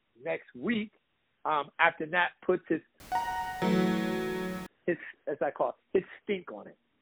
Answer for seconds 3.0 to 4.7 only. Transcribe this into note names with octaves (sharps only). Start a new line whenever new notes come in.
F#5 A#5
E3 F#3 A3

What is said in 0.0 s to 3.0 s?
next week um, after Nat puts his